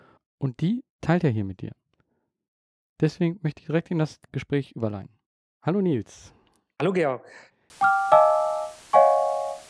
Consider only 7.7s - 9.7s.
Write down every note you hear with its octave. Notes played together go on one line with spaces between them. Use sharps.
G5 D6 F6
D#5 F5 G#5 A5 D6 E6
C#5 D#5 F5 F#5 G#5 C#6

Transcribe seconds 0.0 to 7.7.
und die teilt er hier mit dir. Deswegen möchte ich direkt in das Gespräch überleiten. Hallo Nils. Hallo Georg.